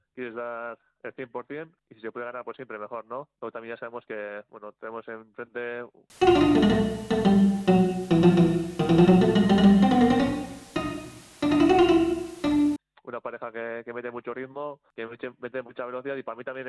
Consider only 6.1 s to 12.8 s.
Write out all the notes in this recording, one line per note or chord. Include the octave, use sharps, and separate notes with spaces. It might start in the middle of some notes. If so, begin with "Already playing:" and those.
F#4
F4
D4
D#4
A3
G#3
A3
A3
G3
F#3
E3
F3
E3
D#3
E3
F3
F#3
A3
G#3
G3
G#3
G3
C4
B3
A#3
C4
C#4
D#4
D4
D#4
E4
F#4
F4
E4
D4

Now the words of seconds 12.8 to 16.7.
una pareja que, que mete mucho ritmo, que mete, mucha velocidad y para mí también